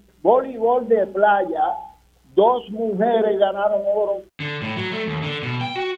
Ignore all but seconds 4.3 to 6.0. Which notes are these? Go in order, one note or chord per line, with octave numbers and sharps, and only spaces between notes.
D3
A2
F#3
A3
D#2
D3
B2
G5
F#4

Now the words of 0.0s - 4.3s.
Voleibol de playa, dos mujeres ganaron oro